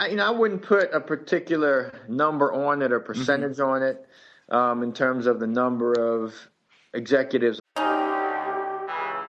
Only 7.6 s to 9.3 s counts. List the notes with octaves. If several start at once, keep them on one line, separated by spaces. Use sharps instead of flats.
D2 C#4 D#4 G4
C#2 C#3 E3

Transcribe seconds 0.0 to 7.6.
you know, I wouldn't put a particular number on it or percentage mm-hmm. on it um, in terms of the number of executives